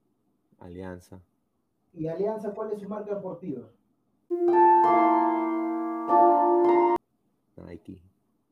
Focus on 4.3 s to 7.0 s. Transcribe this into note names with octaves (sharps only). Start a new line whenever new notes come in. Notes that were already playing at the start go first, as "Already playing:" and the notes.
Already playing: F4
G5 A5
A#3 E4 C6
A#3 D4 F4
A#5 C6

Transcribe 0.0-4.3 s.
Alianza. ¿Y Alianza cuál es su marca deportiva?